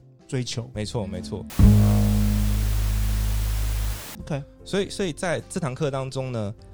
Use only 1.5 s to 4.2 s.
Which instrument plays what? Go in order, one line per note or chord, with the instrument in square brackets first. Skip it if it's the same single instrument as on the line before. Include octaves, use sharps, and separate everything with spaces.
[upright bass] G#1 G#3